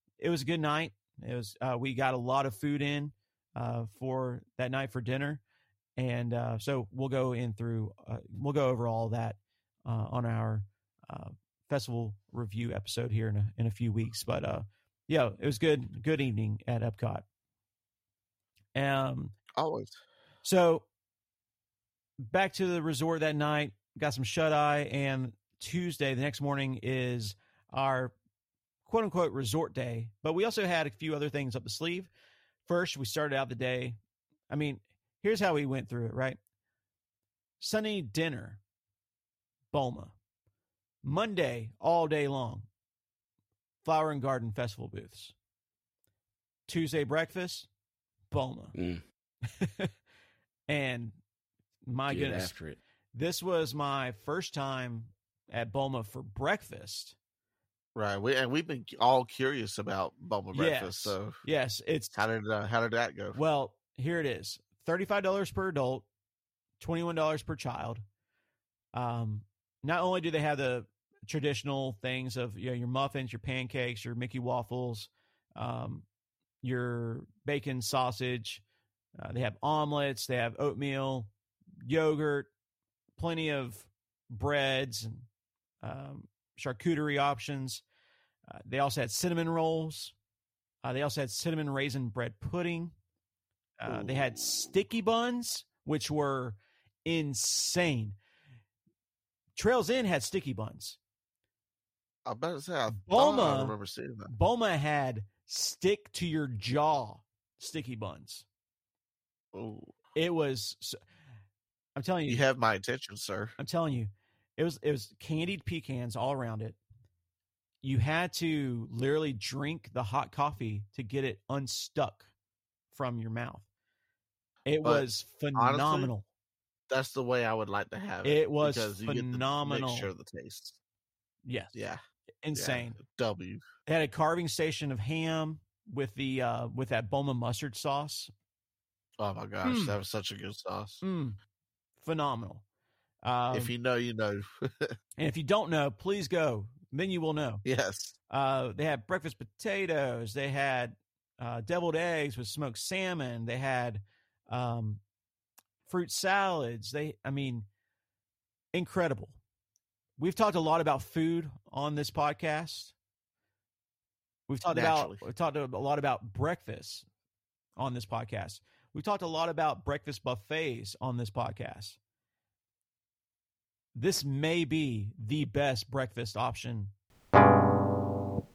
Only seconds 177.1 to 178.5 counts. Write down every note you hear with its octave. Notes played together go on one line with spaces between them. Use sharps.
G2 B2 G#3 C#4 D5